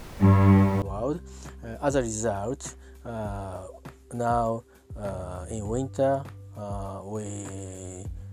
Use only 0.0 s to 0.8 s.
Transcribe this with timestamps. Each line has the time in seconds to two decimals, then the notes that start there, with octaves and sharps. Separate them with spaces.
0.20 G2